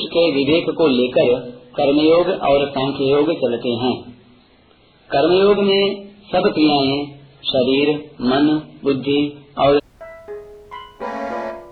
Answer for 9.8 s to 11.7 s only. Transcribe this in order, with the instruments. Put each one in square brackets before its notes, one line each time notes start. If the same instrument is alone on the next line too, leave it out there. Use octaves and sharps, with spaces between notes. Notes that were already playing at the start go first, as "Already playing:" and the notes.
[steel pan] E5
G#4
B5 C6
[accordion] A3 A#3 C#4 [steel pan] G4 B4 A#5
[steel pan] F4 B4 D5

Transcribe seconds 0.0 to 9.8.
के विवेक को लेकर कर्मयोग और सांख्य योग चलते हैं। कर्मयोग में सब क्रियाएँ शरीर मन बुद्धि और